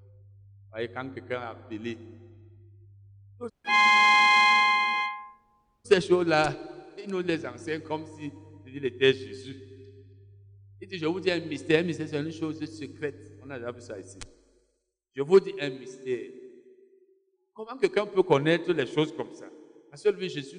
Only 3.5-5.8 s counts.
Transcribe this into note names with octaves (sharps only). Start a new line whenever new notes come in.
G#5 C6